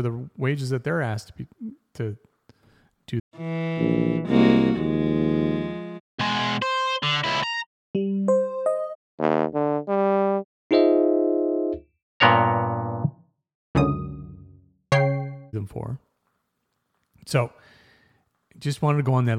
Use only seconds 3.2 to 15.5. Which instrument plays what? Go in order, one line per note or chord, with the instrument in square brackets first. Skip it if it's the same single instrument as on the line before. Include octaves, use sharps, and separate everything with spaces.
[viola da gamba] E3
[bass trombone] A#1
[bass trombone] C2 [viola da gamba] G#3 A#3 F#4
[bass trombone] D#2 [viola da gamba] F3 G#3
[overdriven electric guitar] B2 G#3
C5
D3
C#2 E4
A#5
[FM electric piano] G3
C5
D#5
[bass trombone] D#2
D3
G3
[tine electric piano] D#4 F4 G#4 C5 D#5 E5
[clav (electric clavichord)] G2 A#2 B3 A#4 C#5 A#5
[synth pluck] C#2 F#2 D3 D#6
C#3 C#5 G5 C7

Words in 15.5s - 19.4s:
them for. So, just wanted to go on that